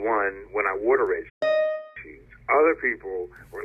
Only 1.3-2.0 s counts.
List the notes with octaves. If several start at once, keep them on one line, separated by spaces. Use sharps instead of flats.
D#5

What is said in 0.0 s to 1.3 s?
won when I wore the red